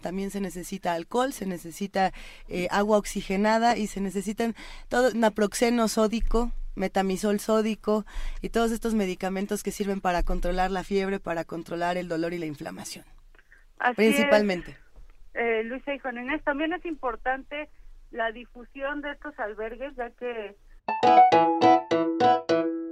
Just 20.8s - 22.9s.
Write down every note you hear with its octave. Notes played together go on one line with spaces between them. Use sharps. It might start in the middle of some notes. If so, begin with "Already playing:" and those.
A5
B3 E4 G#5
F#5
E3 G#5
B3 E4 A5
E3
B3 E4
E3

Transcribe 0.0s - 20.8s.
También se necesita alcohol, se necesita eh, agua oxigenada y se necesitan todo naproxeno sódico, metamisol sódico y todos estos medicamentos que sirven para controlar la fiebre, para controlar el dolor y la inflamación principalmente. eh, Luisa y Juan Inés, también es importante la difusión de estos albergues, ya que